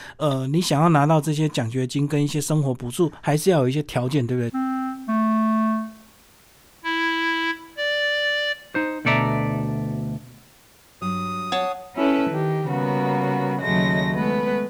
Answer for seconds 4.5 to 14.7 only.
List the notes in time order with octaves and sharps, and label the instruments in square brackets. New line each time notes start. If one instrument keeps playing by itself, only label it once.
[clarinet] C4
A3
[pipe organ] E4
D5
[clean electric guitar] D#4 C5
D2 B2 A4 D5 E5 A#5
[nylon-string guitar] G2 F#3 [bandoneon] D#6
[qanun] C#5 A5 [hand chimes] F#5
[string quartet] C#4 E4 A4 B4
D#3 G4
C#3 G3 A#3 B3 F#4
D#2 C#3 F#3 G#3 A3 A#6
G#3 A3 B3 B4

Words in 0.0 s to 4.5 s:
呃，你想要拿到这些奖学金跟一些生活补助还是要有一些条件，对不对？